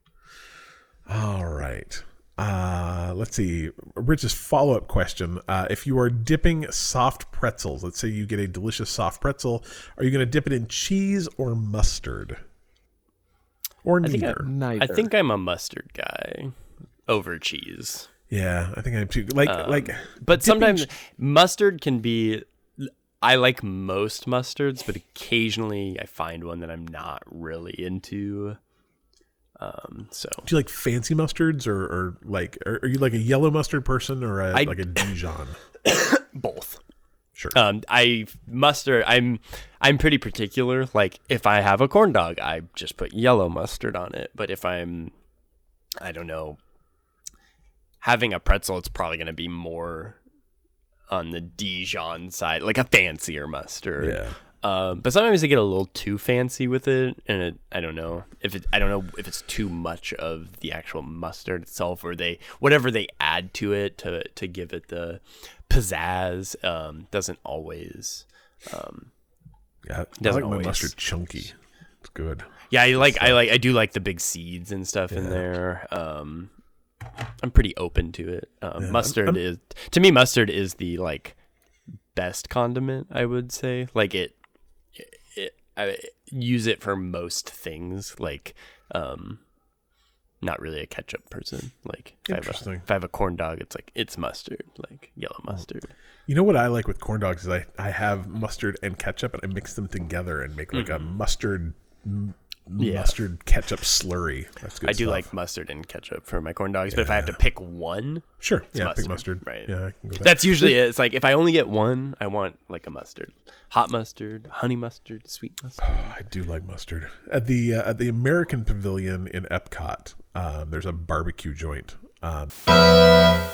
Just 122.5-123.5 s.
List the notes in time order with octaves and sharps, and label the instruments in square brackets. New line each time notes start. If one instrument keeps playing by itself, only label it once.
[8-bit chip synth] E2 F3 F6 [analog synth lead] B4 [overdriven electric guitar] E5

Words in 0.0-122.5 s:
All right uh let's see rich's follow-up question uh if you are dipping soft pretzels let's say you get a delicious soft pretzel are you going to dip it in cheese or mustard or I think I- neither Neither. I think I'm a mustard guy over cheese. yeah i think i'm too like like But sometimes ch- mustard can be I like most mustards, but occasionally I find one that I'm not really into. Um, so Do you like fancy mustards or, or like are, are you like a yellow mustard person or a, I- like a Dijon? both. Sure. Um, I mustard. I'm I'm pretty particular. Like if I have a corn dog, I just put yellow mustard on it. But if I'm, I don't know, having a pretzel, it's probably going to be more on the Dijon side, like a fancier mustard. Yeah. Um, but sometimes they get a little too fancy with it, and it, I don't know if it. I don't know if it's too much of the actual mustard itself, or they whatever they add to it to to give it the pizzazz. Um, doesn't always. Um, yeah. I doesn't like my always- mustard chunky. It's good. yeah, I like I like I do like the big seeds and stuff in there. Um, I'm pretty open to it. Um, mustard is to me mustard is the like best condiment. I would say like it. I use it for most things. Like, um, not really a ketchup person. Like, if I, have a, if I have a corn dog, it's like it's mustard, like yellow mustard. You know what I like with corn dogs is I, I have mustard and ketchup and I mix them together and make like a mustard m- Mm-hmm. Yeah. mustard ketchup slurry. That's good I do stuff. like mustard and ketchup for my corn dogs, but if I have to pick one, Sure. Yeah, mustard, pick mustard. right. Yeah, I can go with. That's usually it. It's like if I only get one, I want like a mustard, hot mustard, honey mustard, sweet mustard. I do like mustard. At the uh, at the American Pavilion in Epcot, um, there's a barbecue joint um,